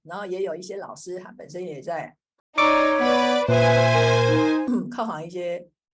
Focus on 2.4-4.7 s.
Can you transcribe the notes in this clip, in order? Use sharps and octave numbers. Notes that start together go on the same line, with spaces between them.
D#4 C#5 D5 C#6 D6 E6
B3 B4 D5
A#2 B4 C5 E5 G#5
A#4
D#4